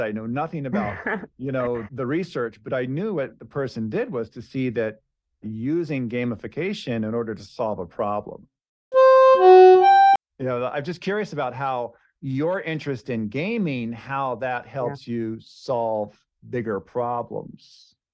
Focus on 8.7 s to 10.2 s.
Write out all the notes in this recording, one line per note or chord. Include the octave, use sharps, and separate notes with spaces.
C5
F#4
G5